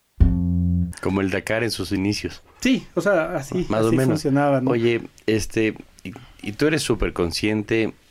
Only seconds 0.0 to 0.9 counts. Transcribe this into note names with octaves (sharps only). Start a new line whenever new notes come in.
F2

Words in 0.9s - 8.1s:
Como el Dakar en sus inicios. Sí, o sea, así, Más o menos. funcionaba. ¿no? Oye, este, y, tú eres súper consciente